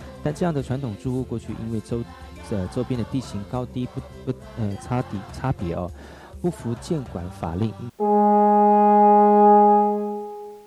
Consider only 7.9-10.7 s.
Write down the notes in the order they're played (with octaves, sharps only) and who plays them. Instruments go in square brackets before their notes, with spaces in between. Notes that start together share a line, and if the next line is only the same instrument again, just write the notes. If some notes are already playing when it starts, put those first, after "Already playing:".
[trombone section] G#3 G#4